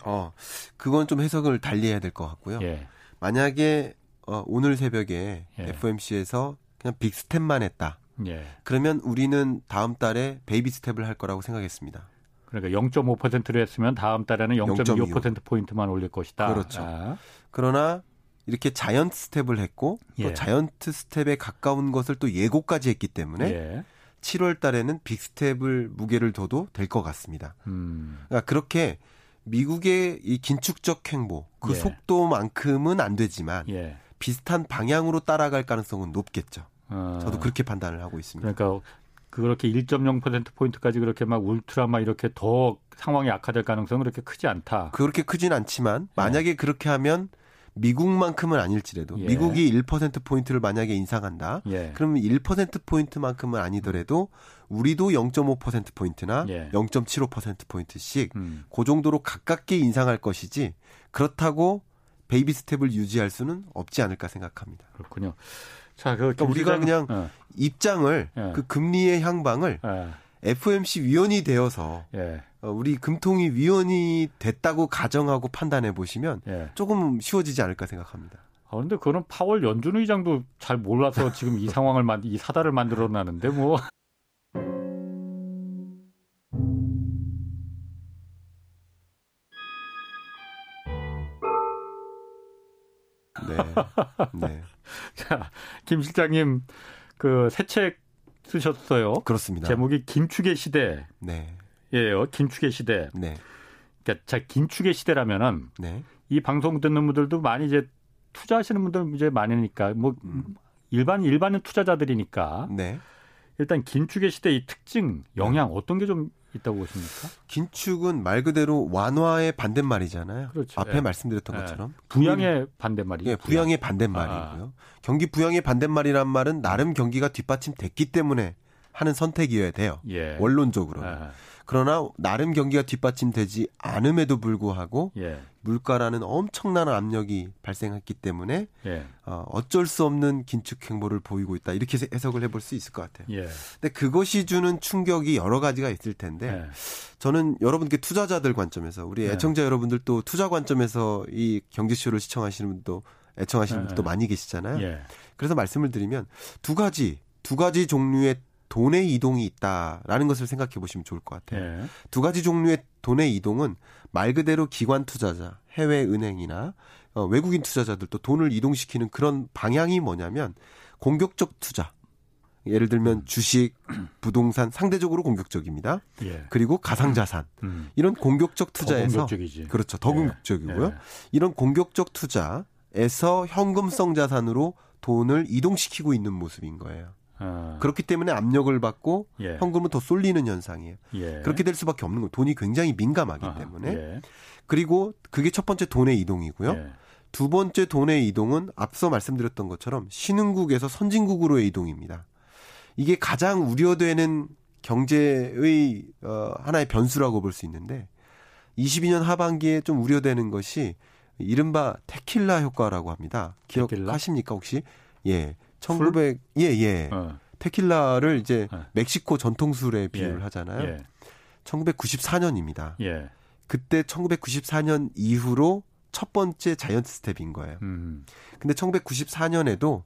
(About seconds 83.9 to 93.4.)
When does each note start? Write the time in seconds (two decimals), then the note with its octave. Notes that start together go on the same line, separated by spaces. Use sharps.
84.55 F#3 C#4 C5
86.53 F1 A#2 C#3 C4
89.53 D#6 G#6
90.36 G5
90.86 D2 B4
91.42 G4 A4 A#4 A5 E6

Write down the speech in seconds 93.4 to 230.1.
네. 네. 자, 김 실장님, 그 새 책 쓰셨어요. 그렇습니다. 제목이 김축의 시대. 네. 예요. 김축의 시대. 네. 그러니까 자, 김축의 시대라면은. 네. 이 방송 듣는 분들도 많이 이제 투자하시는 분들 이제 많으니까 뭐 음. 일반 일반은 투자자들이니까 네. 일단 긴축의 시대의 특징 영향 네. 어떤 게 좀 있다고 보십니까? 긴축은 말 그대로 완화의 반대말이잖아요. 그렇죠. 앞에 예. 말씀드렸던 예. 것처럼 부양의 반대말이죠. 예, 부양의 반대말이고요. 아. 경기 부양의 반대말이란 말은 나름 경기가 뒷받침됐기 때문에 하는 선택이어야 돼요. 예. 원론적으로. 아. 그러나 나름 경기가 뒷받침되지 않음에도 불구하고 예. 물가라는 엄청난 압력이 발생했기 때문에 예. 어, 어쩔 수 없는 긴축 행보를 보이고 있다 이렇게 해석을 해볼 수 있을 것 같아요. 예. 근데 그것이 주는 충격이 여러 가지가 있을 텐데 예. 저는 여러분께 투자자들 관점에서 우리 예. 애청자 여러분들 또 투자 관점에서 이 경제쇼를 시청하시는 분도 애청하시는 분들도 예. 많이 계시잖아요. 그래서 말씀을 드리면 두 가지 두 가지 종류의 돈의 이동이 있다라는 것을 생각해 보시면 좋을 것 같아요. 네. 두 가지 종류의 돈의 이동은 말 그대로 기관 투자자, 해외 은행이나 어, 외국인 투자자들도 돈을 이동시키는 그런 방향이 뭐냐면 공격적 투자. 예를 들면 음. 주식, 부동산 상대적으로 공격적입니다. 예. 그리고 가상자산 음. 이런 공격적 투자에서 그렇죠 더 예. 공격적이고요. 예. 이런 공격적 투자에서 현금성 자산으로 돈을 이동시키고 있는 모습인 거예요. 아. 그렇기 때문에 압력을 받고 예. 현금은 더 쏠리는 현상이에요. 예. 그렇게 될 수밖에 없는 거예요. 돈이 굉장히 민감하기 아하. 때문에. 예. 그리고 그게 첫 번째 돈의 이동이고요. 예. 두 번째 돈의 이동은 앞서 말씀드렸던 것처럼 신흥국에서 선진국으로의 이동입니다. 이게 가장 우려되는 경제의 어 하나의 변수라고 볼 수 있는데 22년 하반기에 좀 우려되는 것이 이른바 테킬라 효과라고 합니다. 기억하십니까 혹시? 예. 1900 예, 예. 어. 테킬라를 이제 어. 멕시코 전통술에 비유를 예. 하잖아요. 예. 1994년입니다. 예. 그때 1994년 이후로 첫 번째 giant step인 거예요. 음. 근데 1994년에도